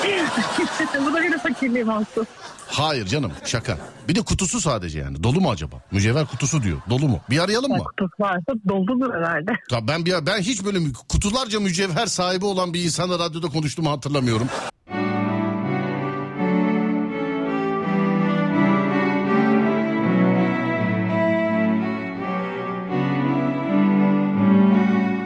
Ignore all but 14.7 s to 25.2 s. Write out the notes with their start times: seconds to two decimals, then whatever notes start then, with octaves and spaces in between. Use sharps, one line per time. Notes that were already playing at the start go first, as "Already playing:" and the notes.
14.90 A2 G3 D4 F#4
15.26 E4
15.63 C#3 G3 B3 D4 F#4
15.99 G4
16.35 D3 F#3 A3 D4 A4
17.08 E3 A3 C#4 A4
17.45 G4
17.81 E3 G3 B3 D4 G4
18.18 D4
18.53 C#3 G3 D4 E4
18.90 F#4
19.26 D3 A3 C#4 G4
19.63 E4
19.99 B2 F#3 C#4
20.35 E4
20.72 A2 F#3 A3
21.09 E4
21.44 A2 F#3 A3 C#4
21.81 F#4
22.17 B2 F#3 C#4 G4
22.89 C#3 F#3 B3 D4 F#4
23.26 E4
23.62 D3 G3 B3 D4
23.98 D4
24.35 A2 G3 C#4
24.71 F#4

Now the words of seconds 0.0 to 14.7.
Bu da yine fakirliğim olsun. Hayır canım şaka. Bir de kutusu sadece yani. Dolu mu acaba? Mücevher kutusu diyor. Dolu mu? Bir arayalım mı? Kutusu varsa doludur herhalde. Ya ben bir ben hiç böyle kutularca mücevher sahibi olan bir insanla radyoda konuştuğumu hatırlamıyorum.